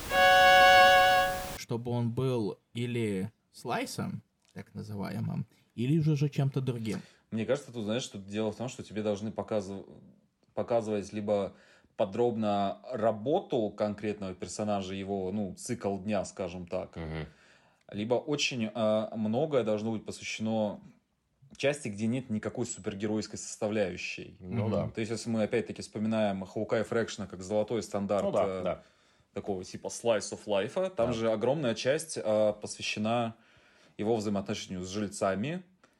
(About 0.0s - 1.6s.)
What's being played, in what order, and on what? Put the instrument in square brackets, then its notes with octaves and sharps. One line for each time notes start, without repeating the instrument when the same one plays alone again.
[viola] C#5 F#5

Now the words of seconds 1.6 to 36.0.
чтобы он был или слайсом, так называемым, или же чем-то другим. Мне кажется, тут, знаешь, что дело в том, что тебе должны показыв... показывать либо подробно работу конкретного персонажа, его, ну, цикл дня, скажем так. Мгм. Либо очень э, многое должно быть посвящено части, где нет никакой супергеройской составляющей. Ну да. То есть, если мы опять-таки вспоминаем Хоукай Фрэкшна как золотой стандарт Ну да, э, да. такого типа slice of life, там Да. же огромная часть э, посвящена его взаимоотношению с жильцами,